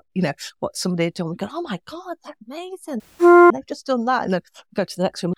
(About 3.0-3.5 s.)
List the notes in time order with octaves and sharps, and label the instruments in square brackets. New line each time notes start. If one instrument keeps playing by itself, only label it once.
[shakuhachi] F4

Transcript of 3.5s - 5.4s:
They've just done that. And then go to the next room.